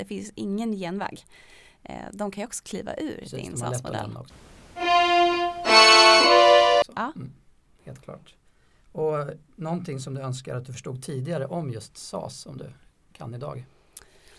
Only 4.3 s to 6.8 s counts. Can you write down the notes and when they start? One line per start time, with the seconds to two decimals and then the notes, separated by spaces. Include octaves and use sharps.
4.82 F4
5.68 A3 F4 C#6 E6 F#6 C#7
6.25 F4 B4 D5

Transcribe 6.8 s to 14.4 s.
Ja. Mm, helt klart. Och någonting som du önskar att du förstod tidigare om just SAS som du kan idag?